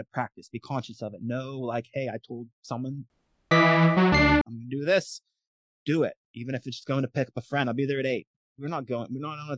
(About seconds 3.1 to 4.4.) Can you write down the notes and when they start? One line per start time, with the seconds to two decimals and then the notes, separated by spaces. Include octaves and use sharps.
3.51 E3 D#5 D6 B6
3.97 F#3
4.12 D2 D4 C7